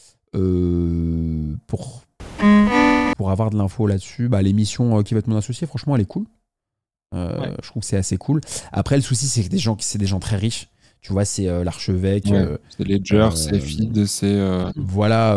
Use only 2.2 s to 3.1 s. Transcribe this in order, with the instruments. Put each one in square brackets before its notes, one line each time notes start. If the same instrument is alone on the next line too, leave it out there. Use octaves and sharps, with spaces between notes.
[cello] G#3
B3 D4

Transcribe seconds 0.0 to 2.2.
Euh, pour,